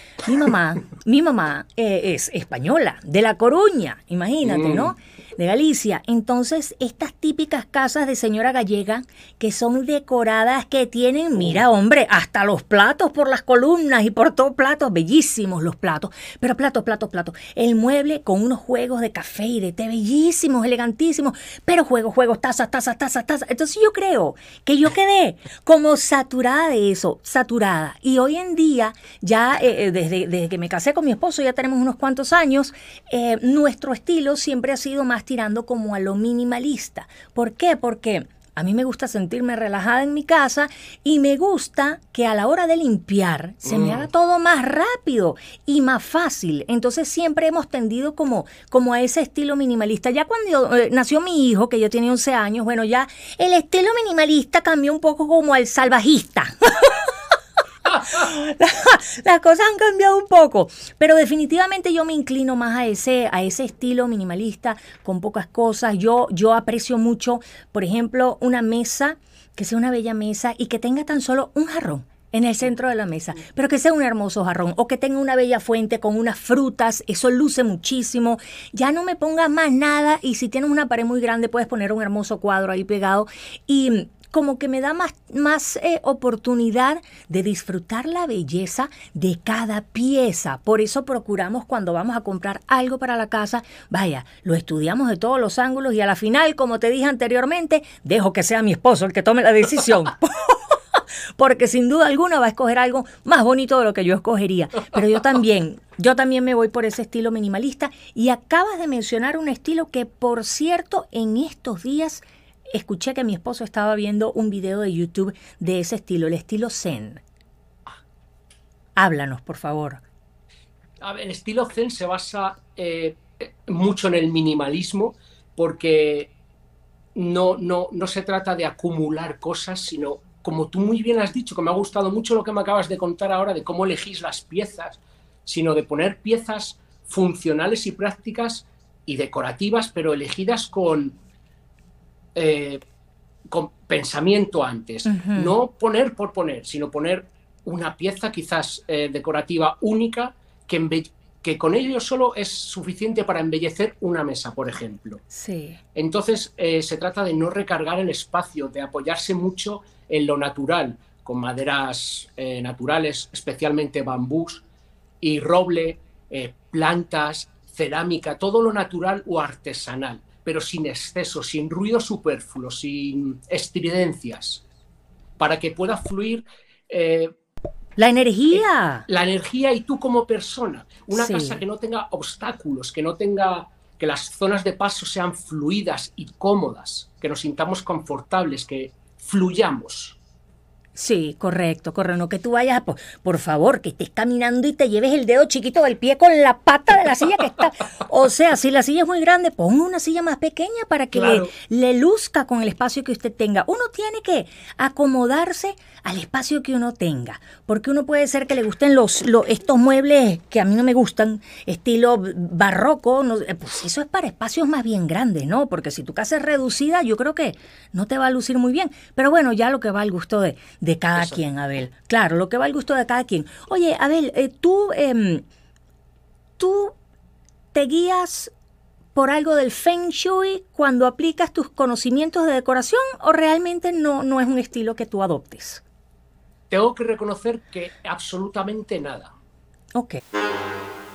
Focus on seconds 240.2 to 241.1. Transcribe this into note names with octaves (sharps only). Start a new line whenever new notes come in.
G#2
G#3
G2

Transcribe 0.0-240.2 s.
mi mamá, mi mamá eh, es española, de La Coruña, imagínate, ¿no? Mm de Galicia. Entonces, estas típicas casas de señora gallega que son decoradas, que tienen, mira, hombre, hasta los platos por las columnas y por todos platos, bellísimos los platos, pero platos, platos, platos. El mueble con unos juegos de café y de té bellísimos, elegantísimos, pero juegos, juegos, tazas, tazas, tazas, tazas. Entonces yo creo que yo quedé como saturada de eso, saturada. Y hoy en día, ya eh, eh, desde, desde, que me casé con mi esposo, ya tenemos unos cuantos años, eh, nuestro estilo siempre ha sido más tirando como a lo minimalista. ¿Por qué? Porque a mí me gusta sentirme relajada en mi casa y me gusta que a la hora de limpiar se me mm. haga todo más rápido y más fácil. Entonces siempre hemos tendido como, como a ese estilo minimalista. Ya cuando eh, nació mi hijo, que yo tenía 11 años, bueno, ya el estilo minimalista cambió un poco como al salvajista. las cosas han cambiado un poco, pero definitivamente yo me inclino más a ese, a ese estilo minimalista, con pocas cosas. Yo, yo aprecio mucho, por ejemplo, una mesa, que sea una bella mesa y que tenga tan solo un jarrón en el centro de la mesa, pero que sea un hermoso jarrón o que tenga una bella fuente con unas frutas, eso luce muchísimo. Ya no me pongas más nada y si tienes una pared muy grande puedes poner un hermoso cuadro ahí pegado y como que me da más, más eh, oportunidad de disfrutar la belleza de cada pieza. Por eso procuramos cuando vamos a comprar algo para la casa, vaya, lo estudiamos de todos los ángulos y a la final, como te dije anteriormente, dejo que sea mi esposo el que tome la decisión. Porque sin duda alguna va a escoger algo más bonito de lo que yo escogería. Pero yo también, yo también me voy por ese estilo minimalista. Y acabas de mencionar un estilo que, por cierto, en estos días escuché que mi esposo estaba viendo un video de YouTube de ese estilo, el estilo Zen. Háblanos, por favor. el estilo Zen se basa eh, mucho en el minimalismo porque no, no, no se trata de acumular cosas, sino, como tú muy bien has dicho, que me ha gustado mucho lo que me acabas de contar ahora de cómo elegís las piezas, sino de poner piezas funcionales y prácticas y decorativas, pero elegidas con, eh, con pensamiento antes. No poner por poner, sino poner una pieza quizás eh, decorativa única que, que con ello solo es suficiente para embellecer una mesa, por ejemplo. Sí. Entonces eh, se trata de no recargar el espacio, de apoyarse mucho en lo natural, con maderas naturales, especialmente bambús y roble, plantas, cerámica, todo lo natural o artesanal pero sin exceso, sin ruido superfluo, sin estridencias, para que pueda fluir... Eh, la energía. Eh, la energía y tú como persona. Una casa que no tenga obstáculos, que no tenga que las zonas de paso sean fluidas y cómodas, que nos sintamos confortables, que fluyamos. Sí, correcto, correcto. No que tú vayas, por, por, favor, que estés caminando y te lleves el dedo chiquito del pie con la pata de la silla que está. O sea, si la silla es muy grande, ponga una silla más pequeña para que le, le, luzca con el espacio que usted tenga. Uno tiene que acomodarse al espacio que uno tenga, porque uno puede ser que le gusten los, estos muebles que a mí no me gustan, estilo barroco, no, eh, pues eso es para espacios más bien grandes, ¿no? Porque si tu casa es reducida, yo creo que no te va a lucir muy bien. Pero bueno, ya lo que va al gusto de de cada quien, Abel. Claro, lo que va al gusto de cada quien. Oye, Abel, eh, tú, em, tú te guías por algo del Feng Shui cuando aplicas tus conocimientos de decoración o realmente no, no es un estilo que tú adoptes? Tengo que reconocer que absolutamente nada. Ok.